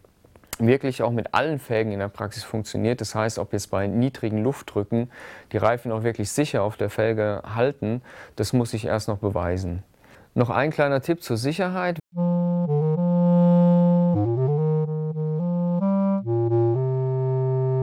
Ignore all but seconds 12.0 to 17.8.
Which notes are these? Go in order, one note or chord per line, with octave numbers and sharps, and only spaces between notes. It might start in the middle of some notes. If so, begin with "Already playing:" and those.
F3
D3
D#3
F3
G#2
A#2
C3
D3
D#3
D#3
D#3
F3
G3
A#2
A#2
C3